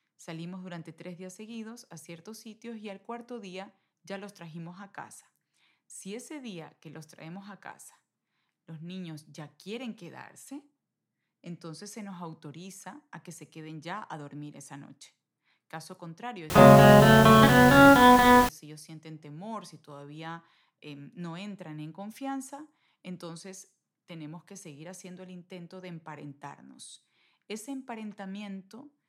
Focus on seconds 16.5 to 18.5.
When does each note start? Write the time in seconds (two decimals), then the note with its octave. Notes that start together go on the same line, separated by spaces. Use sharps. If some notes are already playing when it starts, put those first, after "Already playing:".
16.55 E2 C#3 F#3 G#3
16.79 G#3
17.02 A3
17.25 A3
17.43 C#4
17.49 B3
17.71 C#4
17.96 B3
18.19 B3